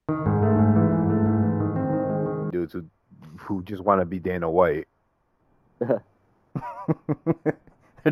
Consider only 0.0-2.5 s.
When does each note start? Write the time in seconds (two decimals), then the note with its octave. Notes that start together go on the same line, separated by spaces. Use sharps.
0.09 D#3
0.26 G#2
0.43 A3
0.59 G#2
0.76 E3
0.92 G#2
1.10 A3
1.26 G#2
1.43 E3
1.60 D#3
1.76 C4
1.93 D#3
2.10 G#3
2.26 D#3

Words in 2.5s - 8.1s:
dudes who who just want to be Dana White. They're